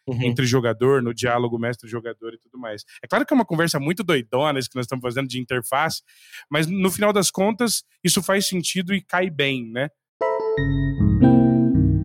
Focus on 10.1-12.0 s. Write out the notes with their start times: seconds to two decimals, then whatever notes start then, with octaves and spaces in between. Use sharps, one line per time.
10.21 A4 C5 E5 A#5 B5
10.40 A4
10.57 G1 C#3 A#6
10.98 C2 F2 G#2
11.20 C3 A#3 C4 E4 G5
11.74 C2 G2 D#3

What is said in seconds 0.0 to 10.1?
Uhum. Entre jogador, no diálogo mestre-jogador e tudo mais. É claro que é uma conversa muito doidona isso que nós estamos fazendo de interface, mas no final das contas isso faz sentido e cai bem, né?